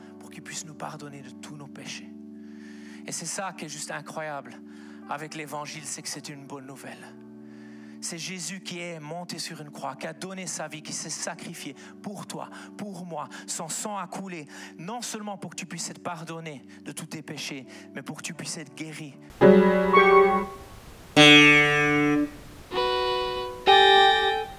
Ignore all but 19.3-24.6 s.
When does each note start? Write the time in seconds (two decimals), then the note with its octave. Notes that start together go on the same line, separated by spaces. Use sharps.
19.41 F#3 G3 G#4
19.93 G4 C#6
21.17 D3
22.71 F#4 B4
23.67 G4 A4 G5 G#5 A6 A#6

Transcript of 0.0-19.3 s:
pour qu'il puisse nous pardonner de tous nos péchés. Et c'est ça qui est juste incroyable avec l'Évangile, c'est que c'est une bonne nouvelle. C'est Jésus qui est monté sur une croix, qui a donné sa vie, qui s'est sacrifié pour toi, pour moi. Son sang a coulé, non seulement pour que tu puisses être pardonné de tous tes péchés, mais pour que tu puisses être guéri